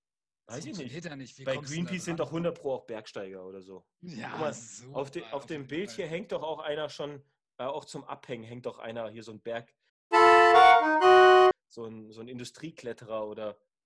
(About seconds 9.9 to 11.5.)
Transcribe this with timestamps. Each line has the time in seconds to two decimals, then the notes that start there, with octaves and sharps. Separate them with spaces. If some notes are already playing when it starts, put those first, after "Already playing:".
10.13 F4 A4 A5 B5
10.54 A#4 F5 F#5 C#6
10.81 D#4
11.01 F#4 D#5 C6 F#6